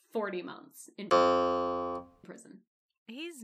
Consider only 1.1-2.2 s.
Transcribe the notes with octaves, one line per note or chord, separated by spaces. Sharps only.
F2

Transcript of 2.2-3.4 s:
prison. He's